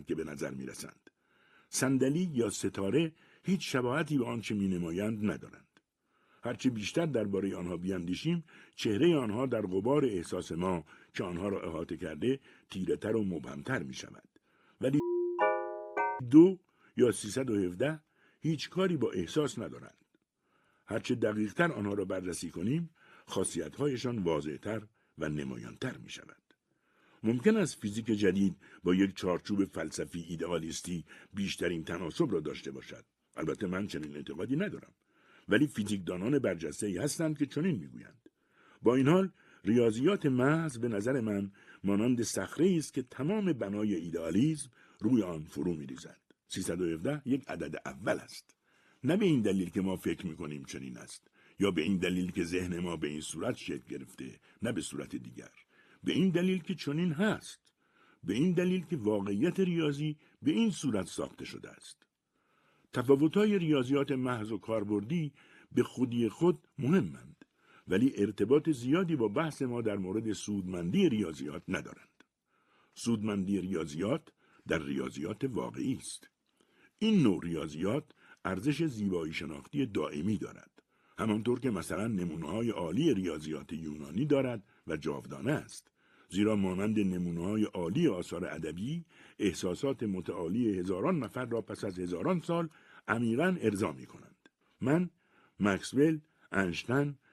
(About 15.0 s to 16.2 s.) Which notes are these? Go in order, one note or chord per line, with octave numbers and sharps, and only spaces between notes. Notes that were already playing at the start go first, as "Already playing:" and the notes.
Already playing: F4
G#4 C5 D#5 G#5 B5
G#4 C#5 F#5 A#5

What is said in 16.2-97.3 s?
دو یا 317 هیچ کاری با احساس ندارند. هرچه دقیقتر آنها را بررسی کنیم خاصیتهایشان واضحتر و نمایانتر می شود. ممکن است فیزیک جدید با یک چارچوب فلسفی ایدئالیستی بیشترین تناسب را داشته باشد. البته من چنین اعتقادی ندارم. ولی فیزیکدانان برجسته ای هستند که چنین می‌گویند. با این حال ریاضیات محض به نظر من مانند صخره است که تمام بنای ایدئالیسم روی آن فرو میریزد. 317 یک عدد اول است. نه به این دلیل که ما فکر می‌کنیم چنین است یا به این دلیل که ذهن ما به این صورت شکل گرفته نه به صورت دیگر به این دلیل که چنین هست به این دلیل که واقعیت ریاضی به این صورت ساخته شده است. تفاوت‌های ریاضیات محض و کاربردی به خودی خود مهمند ولی ارتباط زیادی با بحث ما در مورد سودمندی ریاضیات ندارند. سودمندی ریاضیات در ریاضیات واقعی است. این نوع ریاضیات ارزش زیبایی شناختی دائمی دارد. همانطور که مثلا نمونه های عالی ریاضیات یونانی دارد و جاودانه است. زیرا مانند نمونه های عالی آثار ادبی احساسات متعالی هزاران نفر را پس از هزاران سال عمیقا ارضا می کنند من مکسول انشتن